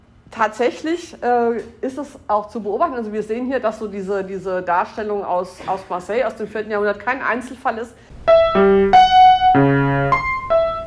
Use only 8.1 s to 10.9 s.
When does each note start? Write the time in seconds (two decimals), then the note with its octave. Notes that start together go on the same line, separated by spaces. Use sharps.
8.28 E5
8.55 G3
8.93 F#5
9.54 C#3
10.12 C6
10.50 E5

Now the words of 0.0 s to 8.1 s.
tatsächlich äh, ist es auch zu beobachten, also wir sehen hier, dass so diese, diese Darstellung aus, aus Marseille aus dem 4. Jahrhundert kein Einzelfall ist.